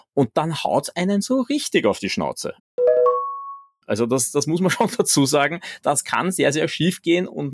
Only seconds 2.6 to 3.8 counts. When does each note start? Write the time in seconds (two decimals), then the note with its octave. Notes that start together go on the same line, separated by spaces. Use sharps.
2.78 B4
2.87 D#5
2.97 B4
3.06 C#6